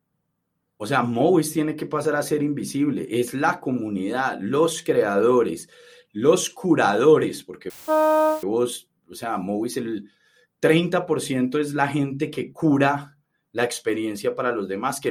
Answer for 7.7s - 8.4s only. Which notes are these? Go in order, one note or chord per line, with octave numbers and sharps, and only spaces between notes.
D#4